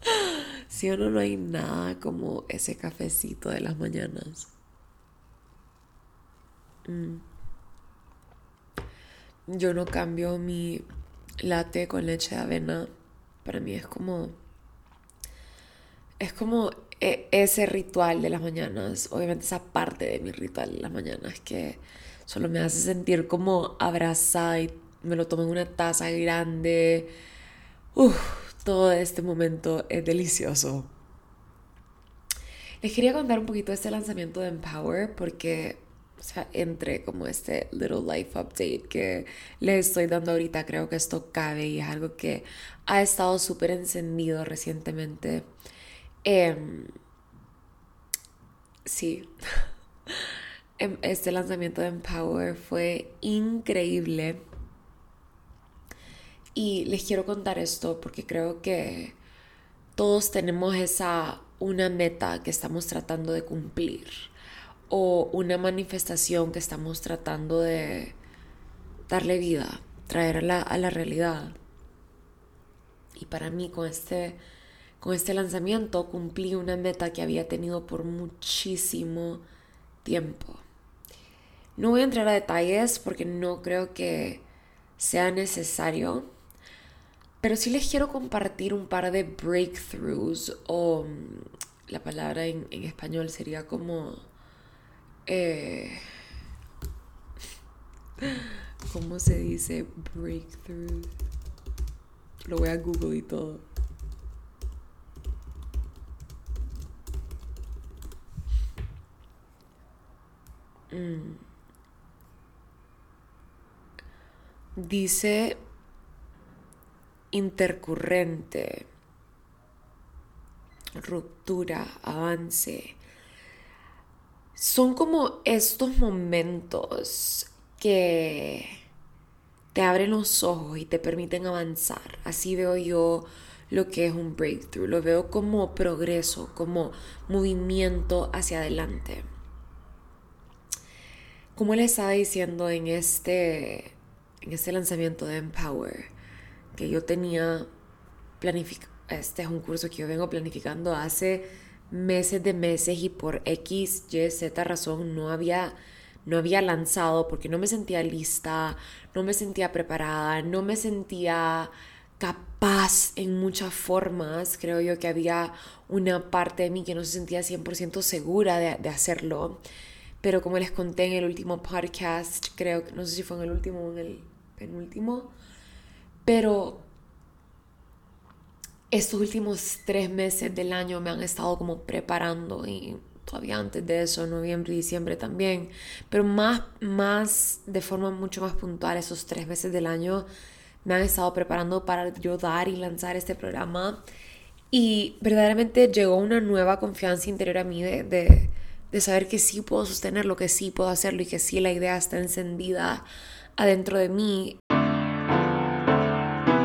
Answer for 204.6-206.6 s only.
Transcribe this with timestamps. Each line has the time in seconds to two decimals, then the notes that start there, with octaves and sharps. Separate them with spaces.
204.70 F2 D3 A3 D4
205.28 E2 D3 F3 B3
205.87 E2 D3 A3 C4 E4
206.47 C3 E3 B3 E4